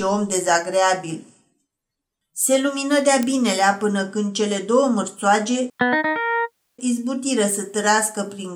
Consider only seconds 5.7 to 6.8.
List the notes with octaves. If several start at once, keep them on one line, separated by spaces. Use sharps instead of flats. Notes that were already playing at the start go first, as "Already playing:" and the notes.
B3
D#4
D#4
A#4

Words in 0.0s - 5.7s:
om dezagreabil! Se lumină de-a binelea până când cele două mărțoage